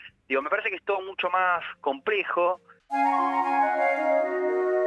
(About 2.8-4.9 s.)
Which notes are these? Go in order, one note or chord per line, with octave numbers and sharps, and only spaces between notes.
C#4 F5 G#5
F#5 A#5
C#6
F4 G#5 C6
F#5 A#5
C#4 F5 G#5
D#5 F#5
C#4
C#5 F5
D#4 D#5
F#4
A#4 D#5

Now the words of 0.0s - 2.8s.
Digo, me parece que es todo mucho más complejo